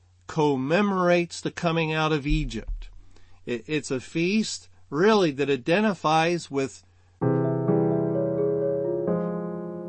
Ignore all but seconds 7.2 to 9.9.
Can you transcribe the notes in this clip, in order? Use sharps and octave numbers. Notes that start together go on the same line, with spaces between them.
C3 E3 G#4
E5
E3 G3 G#4
E5
C#5
G#4
C#5
F4
F3 G#3 C5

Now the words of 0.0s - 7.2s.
commemorates the coming out of Egypt. It's a feast really that identifies with